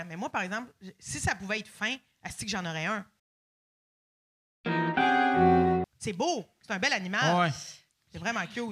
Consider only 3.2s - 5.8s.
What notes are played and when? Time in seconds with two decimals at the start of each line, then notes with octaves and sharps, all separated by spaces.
4.66 E3 F3 A#3 D#4
4.97 C4 C#4 G4 G#4 F#5 G5
5.33 F2 F#4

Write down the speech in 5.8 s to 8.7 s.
C'est beau, c'est un bel animal. Ouais. C'est vraiment cute.